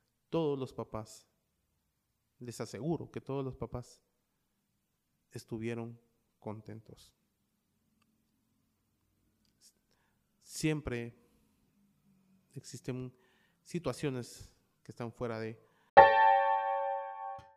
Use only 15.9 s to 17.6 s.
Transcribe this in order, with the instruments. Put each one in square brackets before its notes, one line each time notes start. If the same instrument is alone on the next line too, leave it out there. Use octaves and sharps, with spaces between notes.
[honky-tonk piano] C#5 G5 A5 A6 A#6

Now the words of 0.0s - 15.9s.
todos los papás, les aseguro que todos los papás estuvieron contentos. siempre existen situaciones que están fuera de,